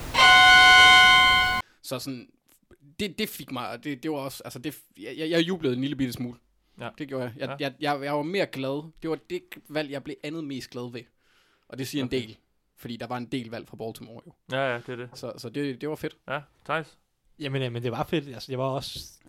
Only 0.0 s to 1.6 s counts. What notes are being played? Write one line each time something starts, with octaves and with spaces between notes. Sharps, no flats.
F#5 C6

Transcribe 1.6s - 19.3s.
Så sådan, det, det fik mig, det, det var også, altså det, jeg, jeg jublede en lille bitte smule. Ja. Det gjorde jeg. Jeg, ja. jeg, jeg. jeg var mere glad. Det var det valg, jeg blev andet mest glad ved. Og det siger Okay. en del. Fordi der var en del valg fra Baltimore jo. ja, ja det er det. Så, så det, det var fedt. Ja, Thijs? Jamen, øh, men det var fedt. Altså, jeg var også